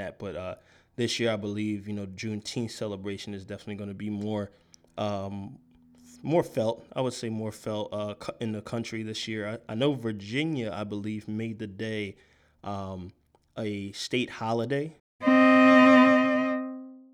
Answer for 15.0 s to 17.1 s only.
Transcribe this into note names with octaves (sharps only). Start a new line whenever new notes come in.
C4 D#5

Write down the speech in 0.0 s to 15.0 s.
that. But uh, this year, I believe, you know, Juneteenth celebration is definitely going to be more um, more felt. I would say more felt uh, in the country this year. I, I, know Virginia, I believe, made the day um, a state holiday,